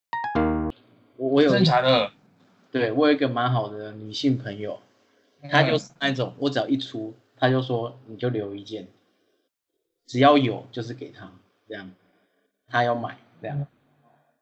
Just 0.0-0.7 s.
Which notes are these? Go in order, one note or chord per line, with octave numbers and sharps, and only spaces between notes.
A#5
G#5
D#2 D#3 A#3 F5